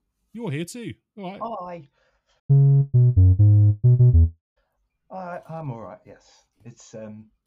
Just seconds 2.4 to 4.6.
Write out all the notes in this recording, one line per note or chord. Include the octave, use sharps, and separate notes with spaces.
C#3
B2
F#2
G#2
B2
B2
E2